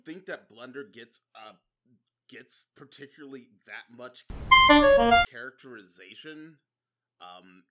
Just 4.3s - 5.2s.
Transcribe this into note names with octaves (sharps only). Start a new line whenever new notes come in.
C6
D4
C#5
A#3
F5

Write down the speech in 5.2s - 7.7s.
characterization um